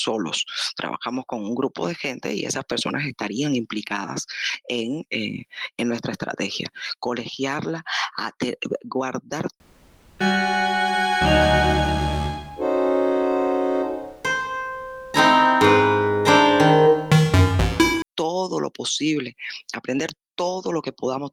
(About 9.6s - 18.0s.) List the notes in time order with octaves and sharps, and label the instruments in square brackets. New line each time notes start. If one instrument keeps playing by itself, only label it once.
[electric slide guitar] G3 [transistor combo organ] F#4 [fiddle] G#5
[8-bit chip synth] D2 [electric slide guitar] F#3 D#4
[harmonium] C#4 D#4 F#4 A4 C5
[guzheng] C5
C4 D#4 E4 A#5
G#2 B4
D4 E4 C5 G5 A#5
D#3
[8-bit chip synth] D#3
F#2
A1
E4